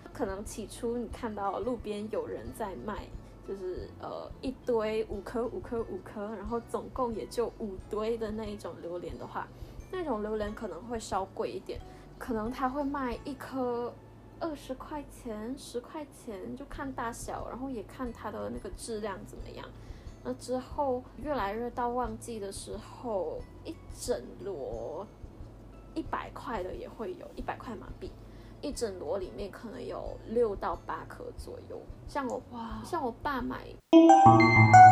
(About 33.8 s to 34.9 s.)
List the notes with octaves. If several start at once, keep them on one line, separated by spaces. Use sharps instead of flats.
E4
G5
A#2
C7
A2
F#5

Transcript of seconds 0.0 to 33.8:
可能起初你看到路边有人在卖，就是呃一堆五颗五颗五颗，然后总共也就五堆的那一种榴莲的话，那种榴莲可能会稍贵一点，可能它会卖一颗二十块钱、十块钱，就看大小，然后也看它的那个质量怎么样。那之后越来越到旺季的时候，一整摞一百块的也会有，一百块马币。一整摞里面可能有六到八颗左右，像我哇像我爸买